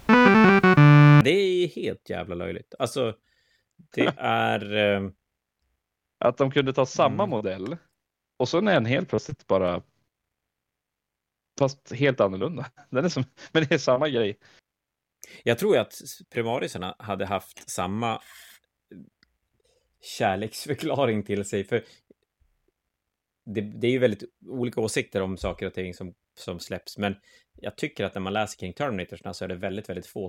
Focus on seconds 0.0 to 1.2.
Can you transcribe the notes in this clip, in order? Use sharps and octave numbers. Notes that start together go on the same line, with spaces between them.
A3
B3
G3
A3
F#3
G3
F#3
D3